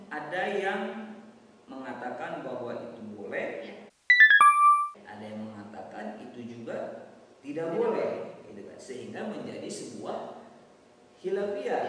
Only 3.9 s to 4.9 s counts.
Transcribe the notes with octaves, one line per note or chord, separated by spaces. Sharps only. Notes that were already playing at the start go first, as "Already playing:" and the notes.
B6
A6
G#6
D6